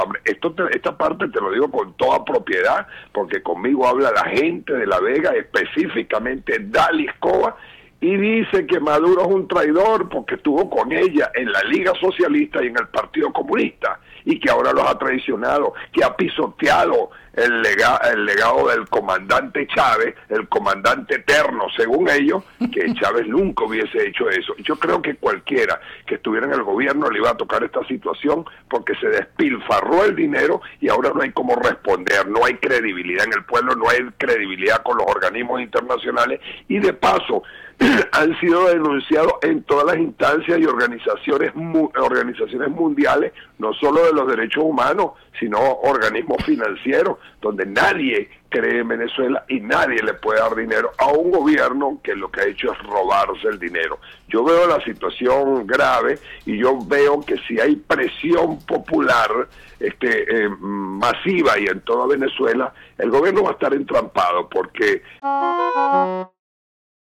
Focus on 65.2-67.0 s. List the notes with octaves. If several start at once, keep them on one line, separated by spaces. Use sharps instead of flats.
C#4
F4
B4
C#4
F#3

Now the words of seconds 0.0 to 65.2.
hambre. Esto esta parte te lo digo con toda propiedad, porque conmigo habla la gente de La Vega, específicamente Dalis Cova, y dice que Maduro es un traidor porque estuvo con ella en la Liga Socialista y en el Partido Comunista y que ahora los ha traicionado, que ha pisoteado el, el legado del comandante Chávez, el comandante eterno, según ellos, que Chávez nunca hubiese hecho eso. Yo creo que cualquiera que estuviera en el gobierno le iba a tocar esta situación porque se despilfarró el dinero y ahora no hay cómo responder, no hay credibilidad en el pueblo, no hay credibilidad con los organismos internacionales y de paso han sido denunciados en todas las instancias y organizaciones organizaciones mundiales, no solo de los derechos humanos, sino organismos financieros, donde nadie cree en Venezuela y nadie le puede dar dinero a un gobierno que lo que ha hecho es robarse el dinero. Yo veo la situación grave y yo veo que si hay presión popular este, eh, masiva y en toda Venezuela, el gobierno va a estar entrampado porque